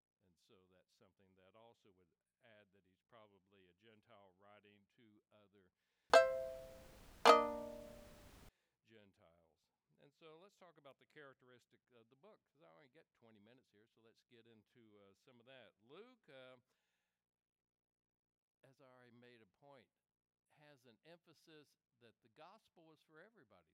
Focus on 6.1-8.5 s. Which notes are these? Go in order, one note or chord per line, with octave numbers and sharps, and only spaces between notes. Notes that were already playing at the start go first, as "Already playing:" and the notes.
C5 E5
A#3 D4 D#5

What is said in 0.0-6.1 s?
And so that's something that also would add that he's probably a Gentile writing to other